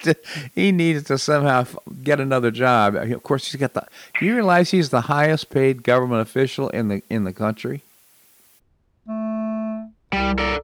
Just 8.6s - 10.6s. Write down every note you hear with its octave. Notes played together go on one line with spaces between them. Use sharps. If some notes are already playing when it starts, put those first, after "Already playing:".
A3
C2 G3
A4 A#4 D5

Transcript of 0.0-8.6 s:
to he needs to somehow get another job. Of course, he's got the. Do you realize he's the highest paid government official in the in the country?